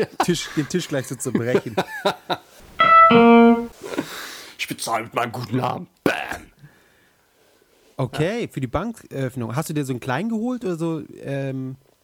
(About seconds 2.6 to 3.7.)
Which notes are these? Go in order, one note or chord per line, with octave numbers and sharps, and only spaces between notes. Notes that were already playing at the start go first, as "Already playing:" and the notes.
E5
A#3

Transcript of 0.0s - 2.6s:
Tisch, den Tisch gleich so zu brechen.